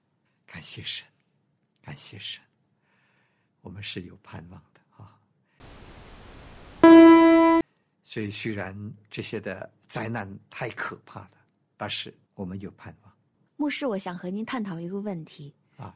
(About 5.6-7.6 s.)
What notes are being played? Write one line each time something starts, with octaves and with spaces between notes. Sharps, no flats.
E4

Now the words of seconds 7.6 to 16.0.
所以虽然这些的灾难太可怕了，但是我们有盼望牧师，我想和您探讨一个问题，啊！